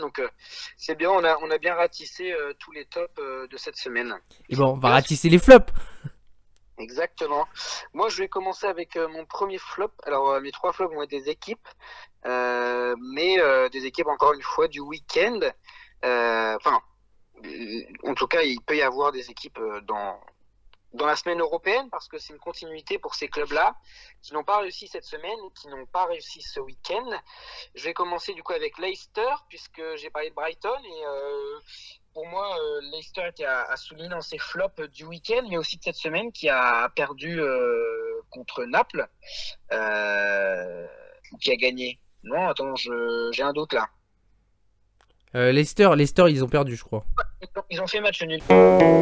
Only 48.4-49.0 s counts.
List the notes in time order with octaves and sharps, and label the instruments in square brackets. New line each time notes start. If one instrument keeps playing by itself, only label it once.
[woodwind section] F#2 [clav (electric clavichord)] F#3
[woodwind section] F#2
[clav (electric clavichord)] E3